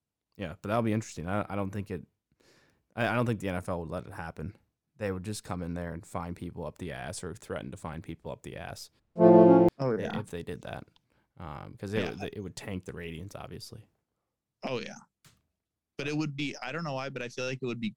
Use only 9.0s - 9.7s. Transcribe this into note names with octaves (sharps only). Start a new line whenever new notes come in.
A2 F3 A3
A3
C#4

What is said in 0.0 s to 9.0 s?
yeah, but that'll be interesting. I, I don't think it. I, I don't think the NFL would let it happen. They would just come in there and find people up the ass or threaten to find people up the ass.